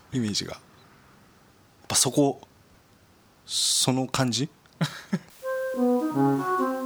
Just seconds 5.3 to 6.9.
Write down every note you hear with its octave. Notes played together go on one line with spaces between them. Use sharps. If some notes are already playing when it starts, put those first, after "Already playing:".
C5
B3
D#4
C#3
F#4
C4